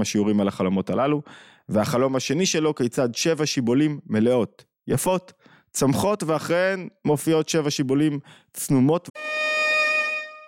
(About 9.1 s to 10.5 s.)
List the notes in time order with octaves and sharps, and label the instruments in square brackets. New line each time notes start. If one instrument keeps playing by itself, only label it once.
[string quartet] D#5